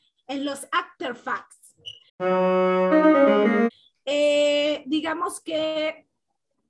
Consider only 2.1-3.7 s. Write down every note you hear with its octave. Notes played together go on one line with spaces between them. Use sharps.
F#3
D#4
D#4
C#4
G#3
A#3